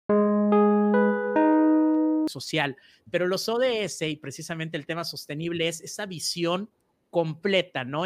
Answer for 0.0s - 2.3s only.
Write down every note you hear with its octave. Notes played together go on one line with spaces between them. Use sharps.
G#3
G#4
B4
D#4